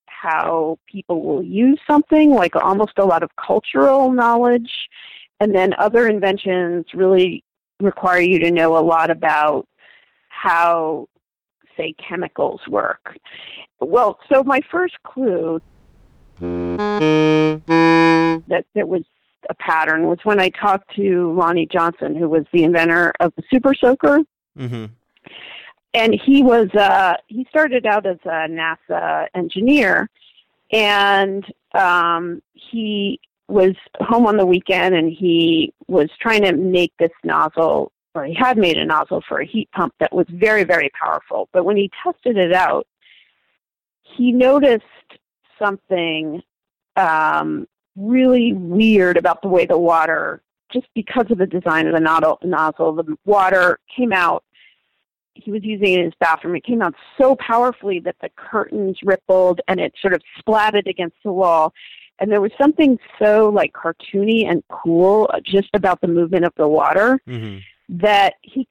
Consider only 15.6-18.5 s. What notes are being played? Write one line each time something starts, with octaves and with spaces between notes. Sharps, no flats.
F2
G#3
D#3
E3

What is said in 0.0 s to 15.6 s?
how people will use something like almost a lot of cultural knowledge and then other inventions really require you to know a lot about how say chemicals work. Well, so my first clue